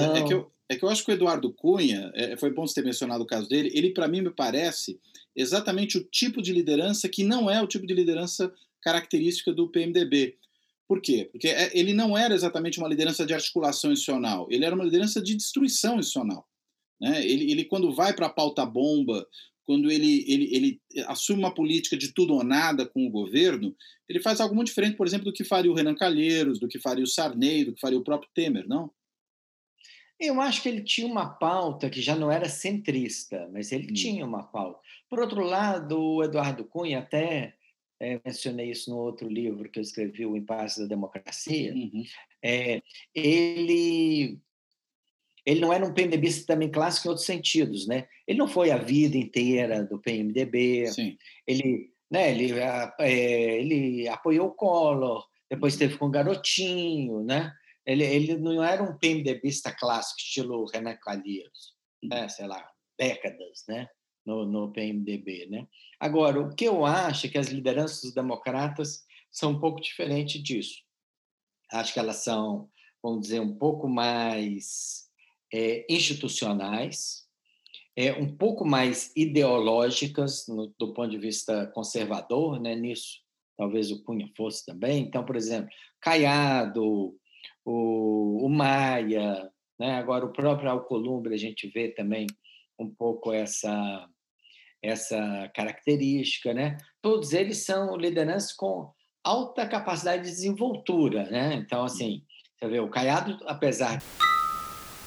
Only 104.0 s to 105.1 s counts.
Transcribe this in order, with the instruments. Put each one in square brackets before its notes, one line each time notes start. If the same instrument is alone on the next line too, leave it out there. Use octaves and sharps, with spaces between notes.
[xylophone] D#6 E6 B6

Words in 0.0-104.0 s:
Então... É, que eu, é que eu acho que o Eduardo Cunha, é, foi bom você ter mencionado o caso dele, ele, para mim, me parece exatamente o tipo de liderança que não é o tipo de liderança característica do PMDB. Por quê? Porque é, ele não era exatamente uma liderança de articulação institucional, ele era uma liderança de destruição institucional. Né? Ele, ele, quando vai para a pauta bomba, quando ele, ele, ele assume uma política de tudo ou nada com o governo, ele faz algo muito diferente, por exemplo, do que faria o Renan Calheiros, do que faria o Sarney, do que faria o próprio Temer, não? Eu acho que ele tinha uma pauta que já não era centrista, mas ele hum. tinha uma pauta. Por outro lado, o Eduardo Cunha, até é, mencionei isso no outro livro que eu escrevi, O Impasse da Democracia, uhum. é, ele, ele não era um PMDBista também clássico em outros sentidos. Né? Ele não foi a vida inteira do PMDB, Sim. ele, né, ele, é, ele apoiou o Collor, depois teve com o Garotinho, né? Ele, ele não era um PMDBista clássico, estilo Renan Calheiros, né? sei lá, décadas né? No, no PMDB. Né? Agora, o que eu acho é que as lideranças democratas são um pouco diferentes disso. Acho que elas são, vamos dizer, um pouco mais é, institucionais, é, um pouco mais ideológicas no, do ponto de vista conservador, né? nisso talvez o Cunha fosse também. Então, por exemplo, Caiado, o, o Maia, né? agora o próprio Alcolumbre, a gente vê também um pouco essa, essa característica, né? Todos eles são lideranças com alta capacidade de desenvoltura, né? Então, assim, você vê, o Caiado, apesar